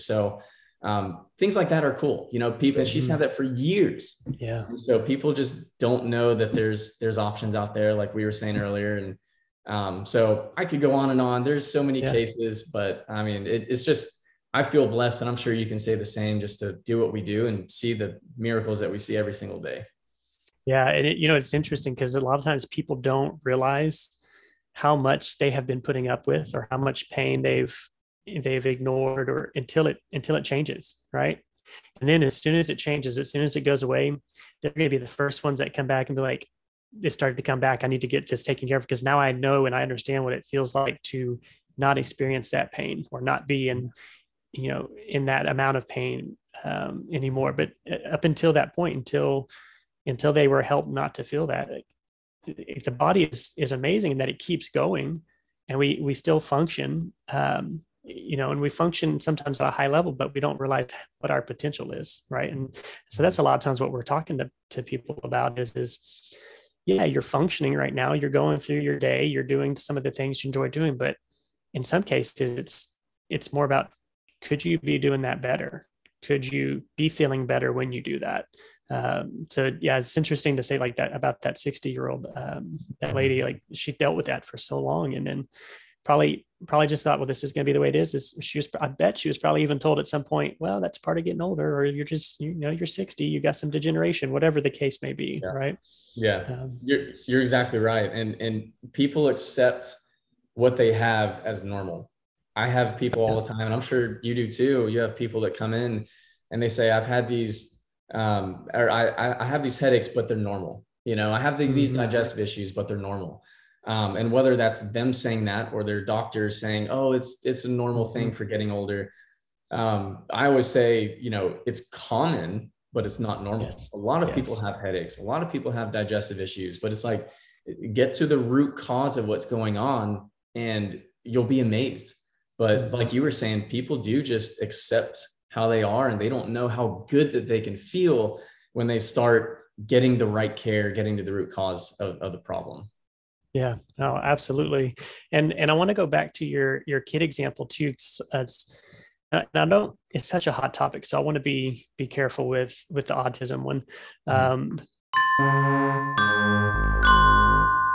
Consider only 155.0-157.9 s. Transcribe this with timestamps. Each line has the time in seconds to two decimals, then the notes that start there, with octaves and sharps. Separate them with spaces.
155.14 C6 A6
155.39 C#3
156.18 G#2 D6 G6
156.74 G#1
157.03 C6 D6 F#6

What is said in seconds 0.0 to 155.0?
So um, things like that are cool. You know, people. she's mm-hmm. had that for years. Yeah. And so people just don't know that there's there's options out there, like we were saying earlier. And um, so I could go on and on. There's so many yeah. cases, but I mean, it, it's just I feel blessed, and I'm sure you can say the same, just to do what we do and see the miracles that we see every single day. Yeah, and it, you know it's interesting because a lot of times people don't realize how much they have been putting up with, or how much pain they've they've ignored, or until it until it changes, right? And then as soon as it changes, as soon as it goes away, they're going to be the first ones that come back and be like, "This started to come back. I need to get this taken care of because now I know and I understand what it feels like to not experience that pain or not be in, you know, in that amount of pain um, anymore." But uh, up until that point, until until they were helped not to feel that, if the body is is amazing in that it keeps going, and we we still function. Um, you know, and we function sometimes at a high level, but we don't realize what our potential is, right? And so that's a lot of times what we're talking to, to people about is is yeah, you're functioning right now, you're going through your day, you're doing some of the things you enjoy doing, but in some cases it's it's more about could you be doing that better? Could you be feeling better when you do that? Um, so yeah, it's interesting to say like that about that 60 year old um, that lady, like she dealt with that for so long, and then probably probably just thought, well, this is going to be the way it is. Is she was? I bet she was probably even told at some point, well, that's part of getting older, or you're just you know you're 60, you got some degeneration, whatever the case may be, yeah. right? Yeah, um, you're you're exactly right, and and people accept what they have as normal. I have people all the time, and I'm sure you do too. You have people that come in and they say, I've had these, um, or I I have these headaches, but they're normal. You know, I have the, mm-hmm. these digestive issues, but they're normal. Um, and whether that's them saying that or their doctors saying, "Oh, it's it's a normal thing for getting older," um, I always say, you know, it's common, but it's not normal. Yes. A lot of yes. people have headaches. A lot of people have digestive issues, but it's like get to the root cause of what's going on, and you'll be amazed. But mm-hmm. like you were saying, people do just accept how they are, and they don't know how good that they can feel when they start getting the right care, getting to the root cause of, of the problem. Yeah, no, absolutely. And and I want to go back to your your kid example too. As and I don't, it's such a hot topic, so I want to be be careful with with the autism one, mm-hmm. um,